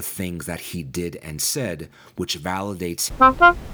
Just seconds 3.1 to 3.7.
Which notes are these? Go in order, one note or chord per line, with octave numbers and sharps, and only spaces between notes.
C4
F4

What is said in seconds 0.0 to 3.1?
things that he did and said, which validates